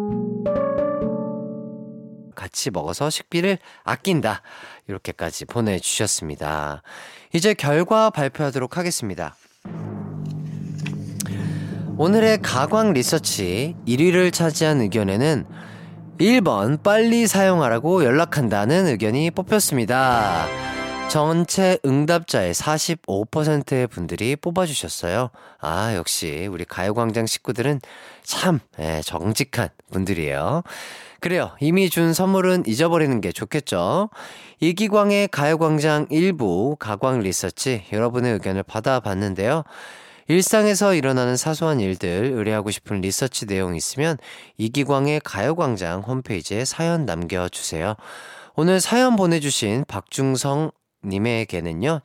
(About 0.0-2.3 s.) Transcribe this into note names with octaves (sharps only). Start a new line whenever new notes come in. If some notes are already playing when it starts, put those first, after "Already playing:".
Already playing: G#3 G#4
B2 F#3 A#3
D5
C#4 C#5
D4 D5
C#3 F#3 A3 A#3 A4